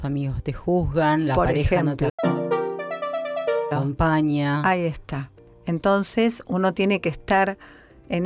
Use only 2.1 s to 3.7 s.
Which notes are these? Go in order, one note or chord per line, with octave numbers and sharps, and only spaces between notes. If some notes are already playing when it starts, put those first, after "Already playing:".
E5
D3 F3 C4 A#4 D5
G4 A#4
D5
E5
D5
E5
D5
E5
A#4 D5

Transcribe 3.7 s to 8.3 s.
acompaña. Ahí está. Entonces uno tiene que estar en